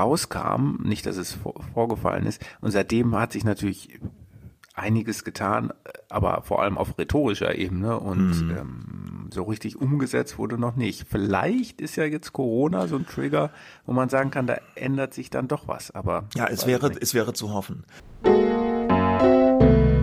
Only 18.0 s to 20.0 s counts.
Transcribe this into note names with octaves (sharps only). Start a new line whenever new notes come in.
G#3 A#3 F#4 A4
F#2
C4 F#4 E5
C2 B2 D#3 G#3 A3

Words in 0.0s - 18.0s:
rauskam, nicht, dass es vorgefallen ist. Und seitdem hat sich natürlich einiges getan, aber vor allem auf rhetorischer Ebene und mhm. ähm, so richtig umgesetzt wurde noch nicht. Vielleicht ist ja jetzt Corona so ein Trigger, wo man sagen kann, da ändert sich dann doch was. Aber ja, es wäre es wäre zu hoffen.